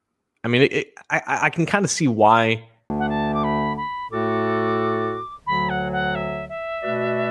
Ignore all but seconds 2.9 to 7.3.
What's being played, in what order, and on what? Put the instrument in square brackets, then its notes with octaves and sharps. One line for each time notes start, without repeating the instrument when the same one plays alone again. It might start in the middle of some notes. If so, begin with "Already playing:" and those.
Already playing: [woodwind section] D2 D3 A3 D4
[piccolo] F#5
A5
D6
B5
B5
[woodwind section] A2 A3 F#4 A4 [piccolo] D6
[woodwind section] D2 D3 F#3 [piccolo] B5
[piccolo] F#5
F#5
E5
E5
[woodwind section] B2 A3 F#4 B4 D5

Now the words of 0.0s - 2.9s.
I mean, it, it, I I can kind of see why